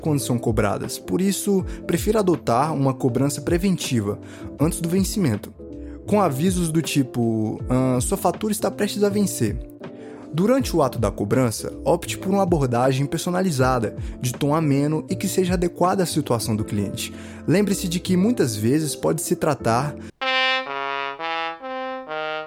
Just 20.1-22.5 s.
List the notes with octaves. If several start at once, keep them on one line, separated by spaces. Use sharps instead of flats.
C4
C#3
E3
C4
D#3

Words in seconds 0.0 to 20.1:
quando são cobradas, por isso prefiro adotar uma cobrança preventiva antes do vencimento, com avisos do tipo: ah, sua fatura está prestes a vencer Durante o ato da cobrança, opte por uma abordagem personalizada, de tom ameno e que seja adequada à situação do cliente. Lembre-se de que muitas vezes pode se tratar